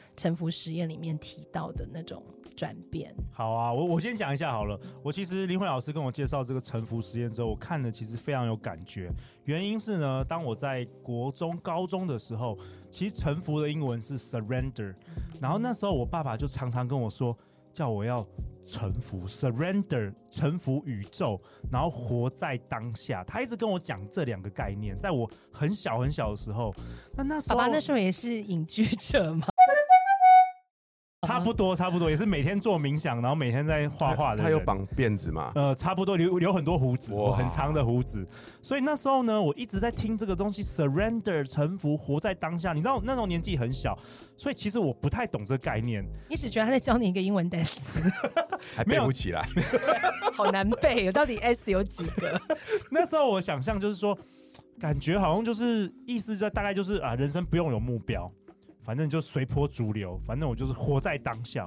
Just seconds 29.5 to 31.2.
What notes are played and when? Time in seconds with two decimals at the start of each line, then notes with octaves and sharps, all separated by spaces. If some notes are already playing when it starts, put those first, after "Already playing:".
29.58 F#5
29.68 C#5
29.73 D5
29.89 F#5
30.05 G5
30.20 F#5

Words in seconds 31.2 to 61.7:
差不多，差不多，也是每天做冥想，然后每天在画画的。他有绑辫子吗？呃，差不多，留留很多胡子，很长的胡子。所以那时候呢，我一直在听这个东西，surrender，臣服，活在当下。你知道那时候年纪很小，所以其实我不太懂这个概念。你只觉得他在教你一个英文单词，还背不起来。好难背，到底 S 有几个？那时候我想象就是说，感觉好像就是意思在大概就是啊，人生不用有目标，反正就随波逐流，反正我就是活在当下。